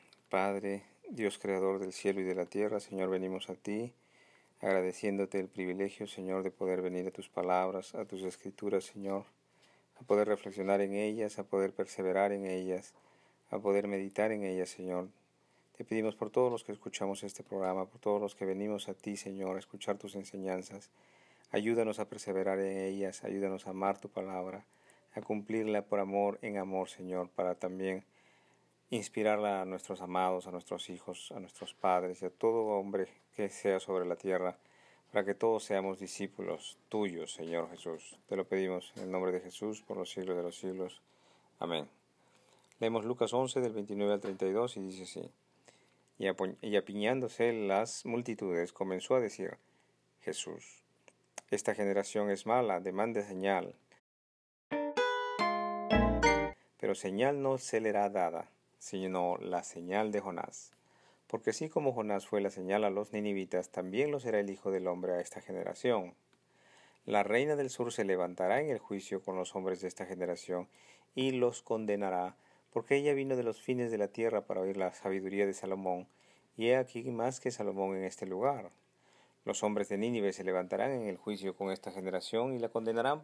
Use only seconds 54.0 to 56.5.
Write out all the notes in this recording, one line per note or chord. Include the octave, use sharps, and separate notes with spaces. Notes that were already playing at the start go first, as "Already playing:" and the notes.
D4 A#4
G#4 B4
G#3 F4 C6
A#1 G#3 A3 C4 E4 E5
D#3 D4 G4 A#4 F#6 C7